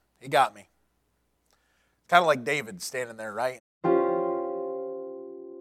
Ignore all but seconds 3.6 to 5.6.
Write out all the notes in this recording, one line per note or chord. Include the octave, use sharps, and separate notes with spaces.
C#4 F4 G4 C5